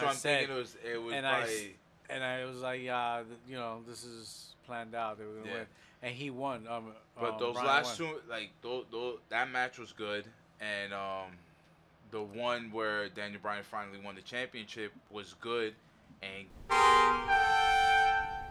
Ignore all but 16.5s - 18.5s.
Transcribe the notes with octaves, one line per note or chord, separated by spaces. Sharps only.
B3 G4 G#4 A#4 C6
A4 F#5 G5